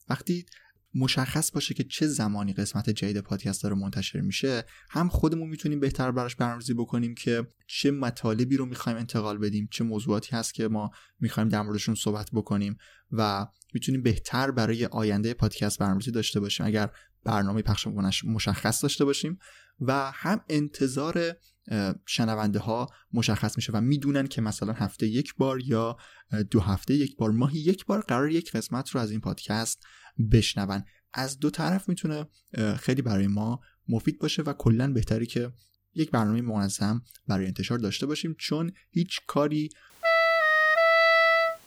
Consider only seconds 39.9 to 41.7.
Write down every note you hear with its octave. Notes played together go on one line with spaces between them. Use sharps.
E5
D#5
E5